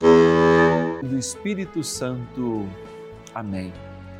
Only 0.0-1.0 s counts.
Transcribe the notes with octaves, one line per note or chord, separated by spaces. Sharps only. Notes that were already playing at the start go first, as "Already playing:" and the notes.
E2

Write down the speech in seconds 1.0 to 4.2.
do Espírito Santo. Amém.